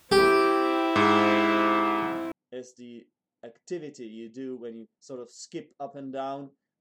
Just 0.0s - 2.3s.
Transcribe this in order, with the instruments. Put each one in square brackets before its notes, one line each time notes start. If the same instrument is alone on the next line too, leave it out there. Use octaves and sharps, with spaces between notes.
[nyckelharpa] C4 E4 [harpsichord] G4
[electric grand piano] G#2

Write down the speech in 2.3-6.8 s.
is the activity you do when you sort of skip up and down